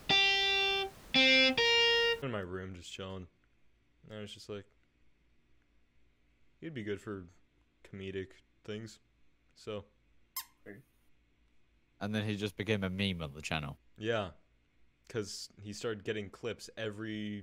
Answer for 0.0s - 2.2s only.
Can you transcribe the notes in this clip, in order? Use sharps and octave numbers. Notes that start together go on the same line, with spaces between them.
G4
C4
A#4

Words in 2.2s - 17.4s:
in my room just chilling. And I was just like, he'd be good for comedic things. So And then he just became a meme on the channel. yeah, because he started getting clips every